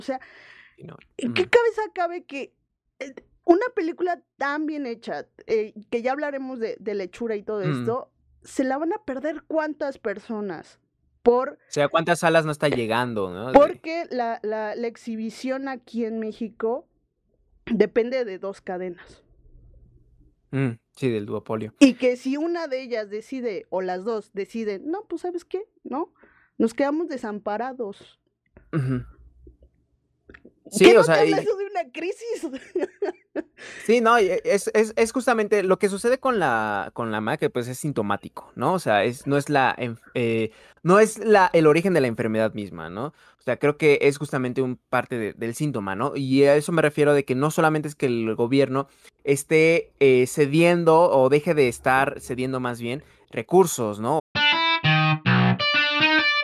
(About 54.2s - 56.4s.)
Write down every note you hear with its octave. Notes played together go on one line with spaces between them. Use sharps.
D4
E4
D#3
B1
D5
D4
D#4
D5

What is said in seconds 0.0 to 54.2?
O sea, ¿en qué cabeza cabe que eh, una película tan bien hecha, eh, que ya hablaremos de, lechura y todo mm. esto, se la van a perder cuántas personas. Por, o sea, ¿cuántas salas no está llegando? ¿no? Porque la, la, la, exhibición aquí en México depende de dos cadenas. Mm, sí, del duopolio. Y que si una de ellas decide, o las dos deciden, no, pues ¿sabes qué? ¿No? Nos quedamos desamparados. Sí, o sea. de una crisis? Sí, no, es, es, es, justamente lo que sucede con la, con la MAC, pues es sintomático, ¿no? O sea, es, no es la eh, no es la, el origen de la enfermedad misma, ¿no? O sea, creo que es justamente un parte del síntoma, ¿no? Y a eso me refiero de que no solamente es que el gobierno esté eh, cediendo o deje de estar cediendo más bien recursos, ¿no?